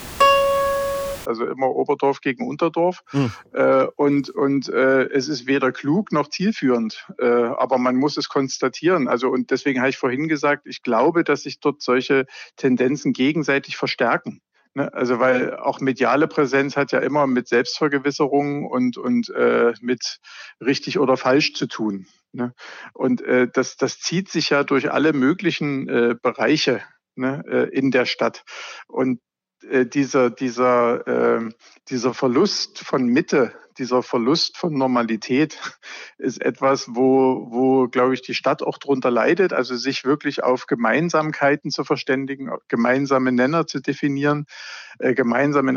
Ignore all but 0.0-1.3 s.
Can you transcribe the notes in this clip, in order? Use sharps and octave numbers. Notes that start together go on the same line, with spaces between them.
C#5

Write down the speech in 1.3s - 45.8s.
Also immer Oberdorf gegen Unterdorf. Hm. Äh, und und äh, es ist weder klug noch zielführend. Äh, aber man muss es konstatieren. Also und deswegen habe ich vorhin gesagt, ich glaube, dass sich dort solche Tendenzen gegenseitig verstärken. Ne? Also weil auch mediale Präsenz hat ja immer mit Selbstvergewisserung und, und äh, mit richtig oder falsch zu tun. Ne? Und äh, das, das zieht sich ja durch alle möglichen äh, Bereiche ne, äh, in der Stadt. Und äh, dieser, dieser, äh, dieser Verlust von Mitte, dieser Verlust von Normalität ist etwas, wo, wo, glaube ich, die Stadt auch drunter leidet. Also sich wirklich auf Gemeinsamkeiten zu verständigen, gemeinsame Nenner zu definieren, äh, gemeinsam in